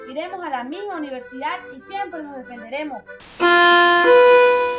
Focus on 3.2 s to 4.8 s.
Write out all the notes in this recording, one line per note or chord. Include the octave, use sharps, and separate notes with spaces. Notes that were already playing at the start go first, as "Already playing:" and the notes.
F4
B4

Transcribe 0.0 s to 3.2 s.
Iremos a la misma universidad y siempre nos defenderemos.